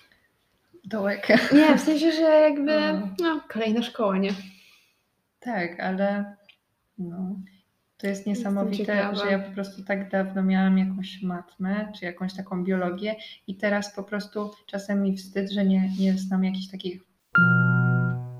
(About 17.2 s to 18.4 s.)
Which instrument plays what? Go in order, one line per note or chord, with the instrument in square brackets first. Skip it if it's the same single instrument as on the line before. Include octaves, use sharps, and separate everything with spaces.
[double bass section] B2 [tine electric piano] F3 F6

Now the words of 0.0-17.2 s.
dołek. Nie, w sensie, że jakby no, kolejna szkoła, nie? Tak, ale no, to jest niesamowite, że ja po prostu tak dawno miałam jakąś matmę, czy jakąś taką biologię i teraz po prostu czasem mi wstyd, że nie, nie znam jakichś takich